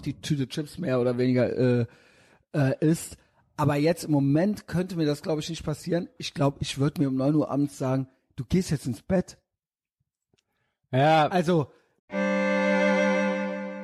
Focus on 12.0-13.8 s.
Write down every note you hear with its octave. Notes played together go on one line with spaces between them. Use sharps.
G3 D4 C5